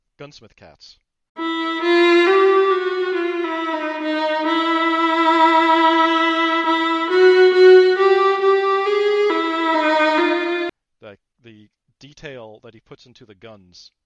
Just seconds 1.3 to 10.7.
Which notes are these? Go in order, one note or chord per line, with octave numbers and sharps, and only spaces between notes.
E4
F4
G4
F#4
F4
E4
D#4
D#4
E4
E4
F#4
F#4
G4
G4
G#4
E4
D#4
F4